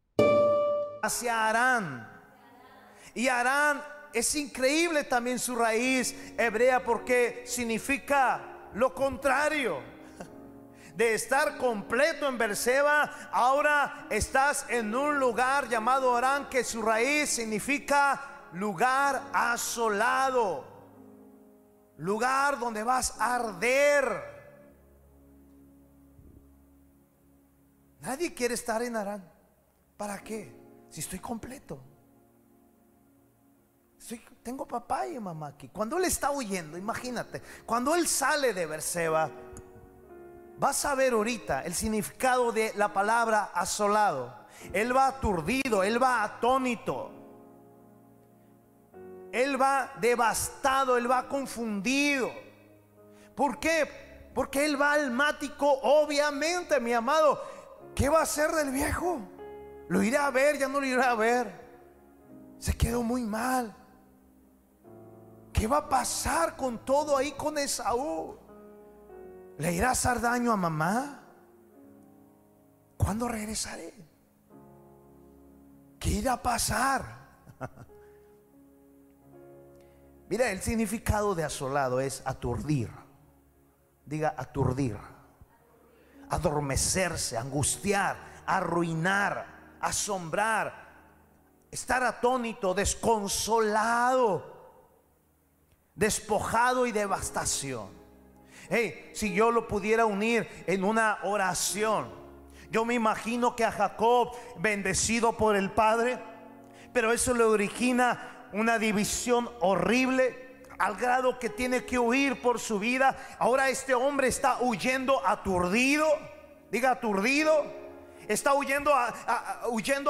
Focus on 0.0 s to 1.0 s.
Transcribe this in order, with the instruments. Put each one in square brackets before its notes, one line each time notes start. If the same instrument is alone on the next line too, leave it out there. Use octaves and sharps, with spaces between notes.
[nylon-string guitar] D5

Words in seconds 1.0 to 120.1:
hacia Arán. Y Arán es increíble también su raíz hebrea porque significa lo contrario. De estar completo en Berseba, ahora estás en un lugar llamado Arán que su raíz significa lugar asolado. Lugar donde vas a arder. Nadie quiere estar en Arán. ¿Para qué? Si estoy completo tengo papá y mamá aquí. Cuando él está huyendo, imagínate, cuando él sale de Berseba, vas a ver ahorita el significado de la palabra asolado. Él va aturdido, él va atónito. Él va devastado, él va confundido. ¿Por qué? Porque él va almático, obviamente, mi amado. ¿Qué va a hacer del viejo? Lo irá a ver, ya no lo irá a ver. Se quedó muy mal. ¿Qué va a pasar con todo ahí con Esaú? ¿Le irá a hacer daño a mamá? ¿Cuándo regresaré? ¿Qué irá a pasar? Mira, el significado de asolado es aturdir. Diga aturdir. Adormecerse, angustiar, arruinar, asombrar, estar atónito, desconsolado despojado y devastación. Hey, si yo lo pudiera unir en una oración, yo me imagino que a Jacob, bendecido por el Padre, pero eso le origina una división horrible al grado que tiene que huir por su vida. Ahora este hombre está huyendo aturdido, diga aturdido está huyendo, huyendo